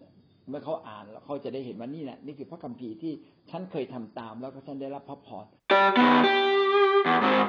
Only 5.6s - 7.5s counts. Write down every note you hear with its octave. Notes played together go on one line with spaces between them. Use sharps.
G4 D5
D#3 B3
G4
E2
G#2 C4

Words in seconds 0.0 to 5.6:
เมื่อเขาอ่านแล้วเขาจะได้เห็นว่านี่แหละนี่คือพระคัมภีร์ที่ฉันเคยทำตาม แล้วก็ฉันได้รับพระพร